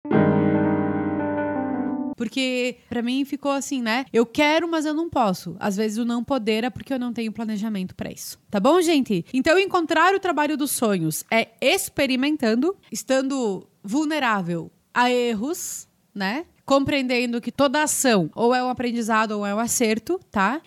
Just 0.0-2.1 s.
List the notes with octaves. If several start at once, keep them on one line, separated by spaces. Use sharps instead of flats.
D4
G2 D#3 G#3 C4
D#4
D4
D4
D#4
D4
D4
C4
B3